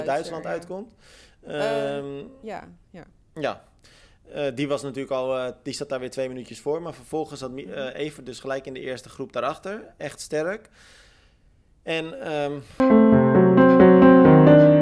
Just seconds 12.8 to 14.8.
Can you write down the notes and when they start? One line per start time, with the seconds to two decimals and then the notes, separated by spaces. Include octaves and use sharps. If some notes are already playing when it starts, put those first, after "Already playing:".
Already playing: C4
12.90 A3
13.12 C3
13.35 F#3
13.57 C4
13.80 F#3
14.02 C4
14.25 D#3
14.47 D4